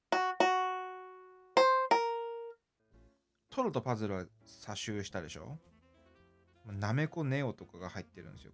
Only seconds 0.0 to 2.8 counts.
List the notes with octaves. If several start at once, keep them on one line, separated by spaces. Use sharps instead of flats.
F#4
F#4
C5
A#4